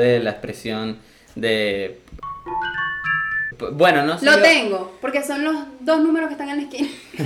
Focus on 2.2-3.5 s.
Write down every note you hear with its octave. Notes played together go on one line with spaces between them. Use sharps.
C#6
F4 A5
F#6 G6 F#7
C#6 A6
E6 G#6 A6 D7 F7
A6